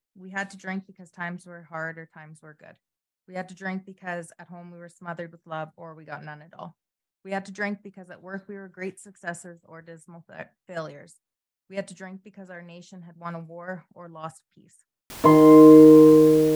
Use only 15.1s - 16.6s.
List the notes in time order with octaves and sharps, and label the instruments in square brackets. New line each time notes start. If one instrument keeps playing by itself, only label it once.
[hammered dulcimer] D#3 C6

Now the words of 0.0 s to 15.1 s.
We had to drink because times were hard or times were good. We had to drink because at home we were smothered with love or we got none at all. We had to drink because at work we were great successes or dismal failures. We had to drink because our nation had won a war or lost peace.